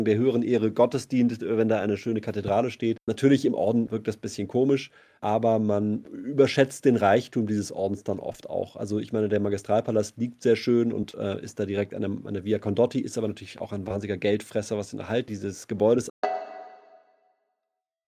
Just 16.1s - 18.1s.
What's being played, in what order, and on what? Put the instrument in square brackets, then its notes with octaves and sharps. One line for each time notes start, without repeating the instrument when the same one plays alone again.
[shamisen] E5 F#5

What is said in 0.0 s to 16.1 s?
der höheren Ehre Gottes dient, wenn da eine schöne Kathedrale steht. Natürlich im Orden wirkt das ein bisschen komisch, aber man überschätzt den Reichtum dieses Ordens dann oft auch. Also ich meine, der Magistralpalast liegt sehr schön und äh, ist da direkt an der, an der Via Condotti, ist aber natürlich auch ein wahnsinniger Geldfresser, was den Erhalt dieses Gebäudes